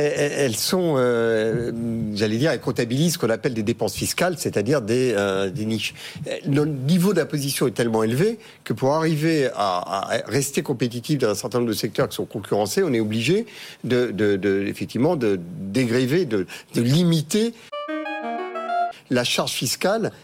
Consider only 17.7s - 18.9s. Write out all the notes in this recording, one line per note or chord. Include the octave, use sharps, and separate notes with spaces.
D5
D#4
G#5
A#3
F#4
E5
F5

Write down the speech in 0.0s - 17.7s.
Elles, elles sont, euh, j'allais dire, elles comptabilisent ce qu'on appelle des dépenses fiscales, c'est-à-dire des, euh, des niches. Le niveau d'imposition est tellement élevé que pour arriver à, à rester compétitif dans un certain nombre de secteurs qui sont concurrencés, on est obligé de, de, de effectivement de dégréver, de, de limiter